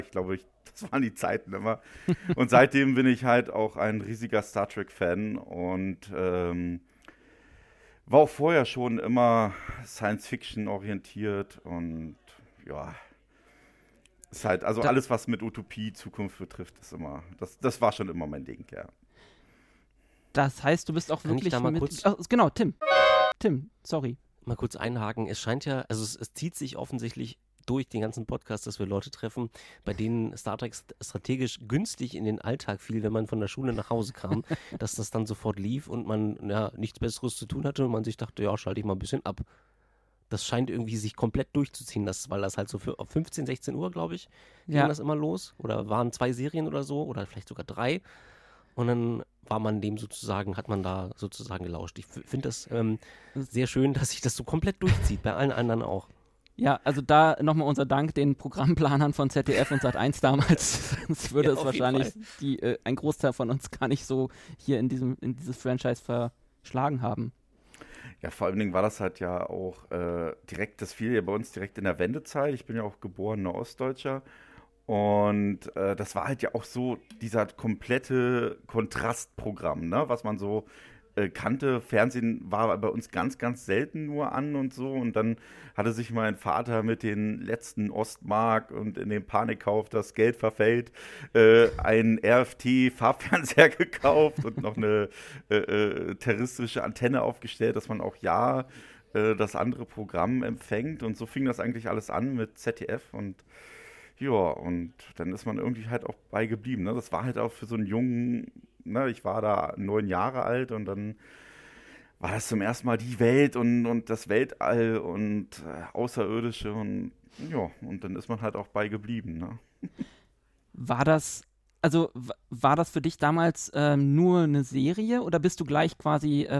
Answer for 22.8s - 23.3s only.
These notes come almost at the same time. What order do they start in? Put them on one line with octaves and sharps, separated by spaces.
D#5 C#5 F#5 C5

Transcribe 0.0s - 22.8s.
Ich glaube, ich, das waren die Zeiten immer. Und seitdem bin ich halt auch ein riesiger Star Trek-Fan und ähm, war auch vorher schon immer Science-Fiction orientiert und ja, ist halt, also da, alles, was mit Utopie, Zukunft betrifft, ist immer, das, das war schon immer mein Ding, ja. Das heißt, du bist auch Kann wirklich ich da mal mit, kurz, ach, genau, Tim,